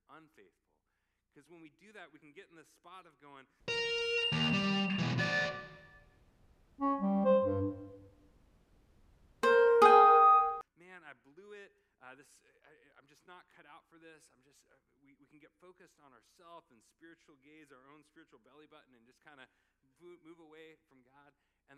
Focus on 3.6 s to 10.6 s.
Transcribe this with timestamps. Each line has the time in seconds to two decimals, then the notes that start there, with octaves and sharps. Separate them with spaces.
3.68 A#4 F7
4.32 D#2
4.53 G3
4.99 B2 E3
5.19 F#4 D5 A6
6.81 C#4
7.01 G3
7.25 C5
7.44 G2
9.43 A#4 C5
9.82 G#4 G5 D#6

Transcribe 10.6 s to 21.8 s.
man, I blew it. Uh, this, I, am just not cut out for this. I'm just, uh, we, we can get focused on ourself and spiritual gaze, our own spiritual belly button, and just kind of move away from God. And